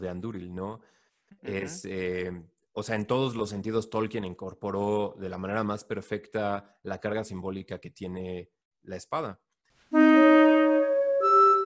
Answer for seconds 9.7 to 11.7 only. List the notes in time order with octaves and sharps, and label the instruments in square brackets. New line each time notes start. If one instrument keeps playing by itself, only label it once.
[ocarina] C4 [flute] D#4
[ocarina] C#5
[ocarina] G4 [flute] E6